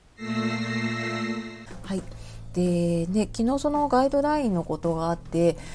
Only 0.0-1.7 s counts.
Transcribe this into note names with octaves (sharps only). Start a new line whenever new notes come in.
A#2 A3 E6 A#6 C7